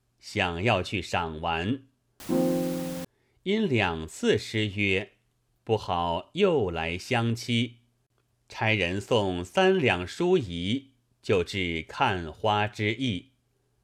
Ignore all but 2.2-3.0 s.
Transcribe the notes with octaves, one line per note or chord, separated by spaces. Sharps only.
D#3 F3 C4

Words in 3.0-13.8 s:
因两次失约。不好，又来相期，差人送三两书仪，就至看花之意。